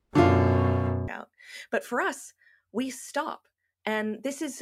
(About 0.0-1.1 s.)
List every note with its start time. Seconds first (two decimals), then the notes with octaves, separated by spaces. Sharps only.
0.15 F#2 B2 D3 F4